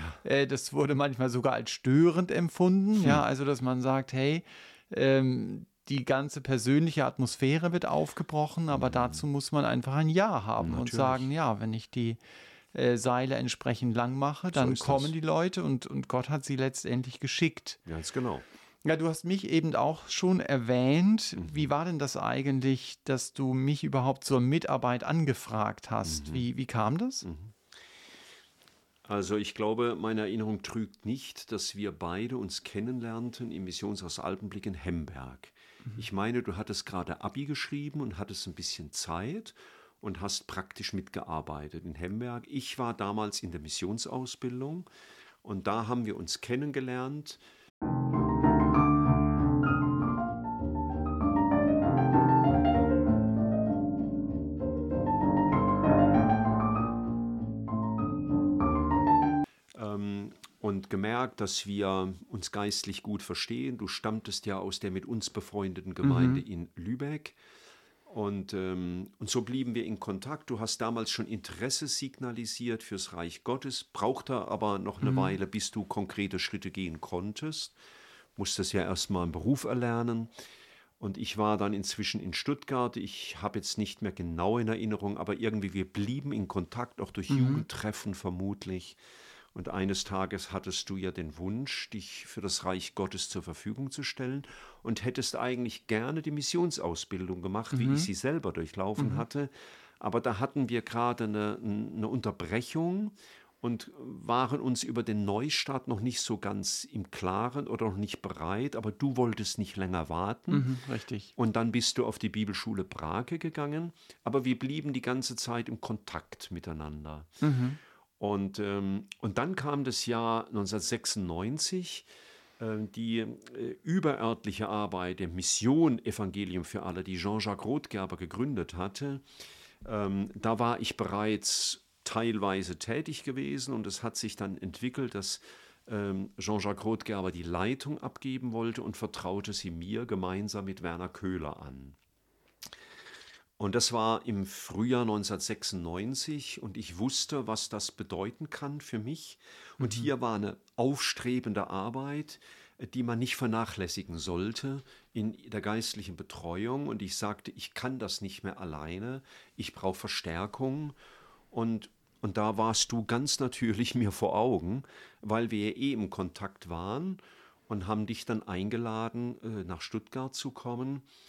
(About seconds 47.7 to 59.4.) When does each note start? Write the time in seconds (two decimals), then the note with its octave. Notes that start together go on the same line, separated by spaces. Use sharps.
47.82 F1 F2 D#3
48.13 D2 C3 D#3 C6
48.28 A#5
48.43 D2 C3 D#3 A#5
48.60 C6
48.74 D2 D3 D6
49.05 D2 D3
49.36 F1 F2 D3
49.63 F6
49.66 F1 F2 D3 D#6
49.82 C6
49.97 A#1 A#2 D6
50.08 C6
50.18 F5
50.29 A#1 A#2
50.44 A5
50.59 D#2 D3
50.75 A5
50.90 D#2 D3 G5
51.06 D#6
51.21 A1 G2 D3 D6
51.36 A#5
51.51 A1 G2 D3 D5
51.68 D#5
51.82 F1 F2 C3 D#3 F5
51.97 G5
52.13 F1 F2 C3 D#3 A5
52.29 A5
52.44 D3 F5
52.48 D#2
52.54 G5
52.65 F5
52.74 D#2 D3 A#4
52.90 C5
53.06 A1 A2
53.36 A1 A2 D5
53.52 D#5
53.67 A1 G2 D3 F5
53.99 A1 G2 D3
54.29 D#2 D3
54.60 D#2 D3 C5
54.75 A#4
54.91 G1 G2 D#3 C5
55.06 A5
55.21 G1 G2 D#3 A#5
55.37 A#5
55.51 G1 G2 D#3 C6
55.68 C6
55.83 G1 G2 D#3 D#5
55.99 F5
56.14 A#1 A2 G5
56.29 G5
56.45 A#1 A2 C6
56.60 D6
56.75 A#1 A#2 D#6
57.06 A#1 A#2
57.37 A1 A2
57.67 A1 A2 C6
57.83 A#5
57.98 G1 F2 D3 D#6
58.29 G1 F2 D3
58.60 D#2 D3 D6
58.75 C6
58.91 D#2 D3 A#5
59.07 A5
59.22 D3 G5